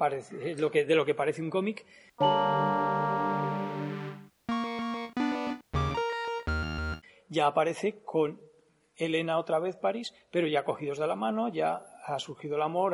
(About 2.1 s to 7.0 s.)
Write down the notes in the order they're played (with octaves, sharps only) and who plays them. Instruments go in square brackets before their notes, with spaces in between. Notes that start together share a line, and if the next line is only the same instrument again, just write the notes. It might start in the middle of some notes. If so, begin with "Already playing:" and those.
[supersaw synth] D3 G3 [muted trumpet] A#3 [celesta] C#5 A5 F#7
[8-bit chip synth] A#3 C#6
B3 D4
D#2 C#3 D6
A#4 A#5
D#2 F6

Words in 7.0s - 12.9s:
ya aparece con Elena otra vez París, pero ya cogidos de la mano, ya ha surgido el amor